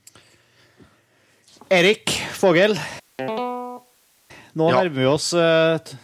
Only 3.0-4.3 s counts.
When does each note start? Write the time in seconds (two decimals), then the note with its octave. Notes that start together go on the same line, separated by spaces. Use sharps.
3.19 C3
3.28 A3
3.37 B3